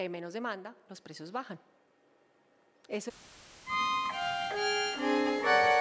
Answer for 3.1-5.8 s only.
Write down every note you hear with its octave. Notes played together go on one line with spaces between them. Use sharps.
C6 D#6
F5 G5
G#4 G5 F6
C4 D4 G#4
A4 A#4 C#5 D5 F#5 F#6